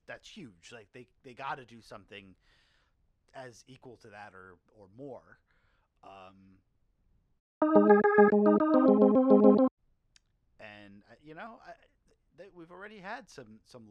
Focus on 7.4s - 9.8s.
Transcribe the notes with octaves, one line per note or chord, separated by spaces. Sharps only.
D#4
G#3
G#4
G#4
G#3
G#3
D#4
D#4
C4
G#3
C4
C4
G#3
C4
C4